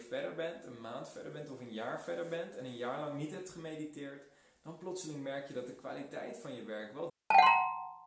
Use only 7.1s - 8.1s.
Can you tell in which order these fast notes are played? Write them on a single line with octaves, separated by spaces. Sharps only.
A5 G5 F#5 C6 A#5